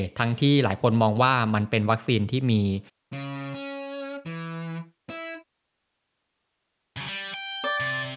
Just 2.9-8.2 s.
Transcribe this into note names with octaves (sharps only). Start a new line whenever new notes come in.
C#3
C#4
E3
E4
C#3 F#3
G3
G5
D5
C3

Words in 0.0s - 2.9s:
ทั้งที่หลายคนมองว่ามันเป็นวัคซีนที่มี